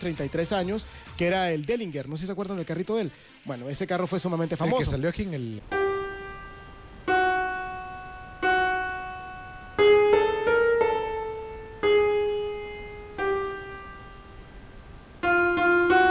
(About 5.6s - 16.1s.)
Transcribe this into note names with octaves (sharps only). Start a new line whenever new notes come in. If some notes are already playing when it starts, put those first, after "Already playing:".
G4
F#4
F#4
G#4
A4
A#4
A4
G#4
G4
F4
F4
F#4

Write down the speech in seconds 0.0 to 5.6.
33 años, que era el Dellinger. No sé si se acuerdan del carrito de él. Bueno, ese carro fue sumamente El famoso. que salió aquí en el.